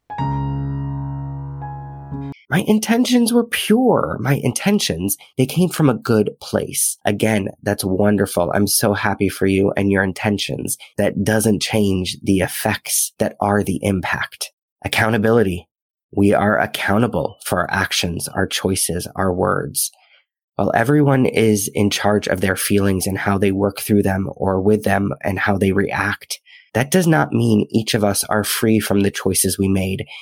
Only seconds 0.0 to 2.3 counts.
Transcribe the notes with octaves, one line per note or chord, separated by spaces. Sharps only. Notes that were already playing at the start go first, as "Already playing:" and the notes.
G#5
C#2 C#3 A#5
G#5
C#3